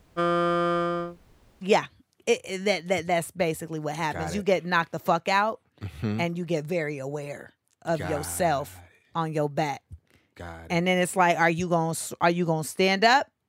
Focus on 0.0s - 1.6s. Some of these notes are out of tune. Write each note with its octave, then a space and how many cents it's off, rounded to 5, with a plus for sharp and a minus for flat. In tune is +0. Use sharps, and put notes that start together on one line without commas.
F3 -20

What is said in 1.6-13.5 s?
yeah, it, it- that that that's basically what happens. You get knocked the fuck out and you get very aware of Got yourself on your back. God. And then it's like are you going to are you going to stand up